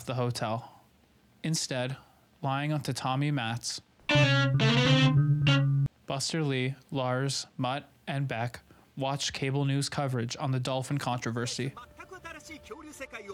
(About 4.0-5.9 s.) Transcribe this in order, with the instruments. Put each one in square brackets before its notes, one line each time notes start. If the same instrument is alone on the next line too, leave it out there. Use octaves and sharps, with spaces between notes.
[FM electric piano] C#3 [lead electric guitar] D4
[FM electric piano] C3 [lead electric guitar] C#4
[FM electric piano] C#3
[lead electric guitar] A3
A#3
B3
[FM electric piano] D3 [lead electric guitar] C4
[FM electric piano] D3
D3
[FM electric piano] C#3 [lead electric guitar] C#4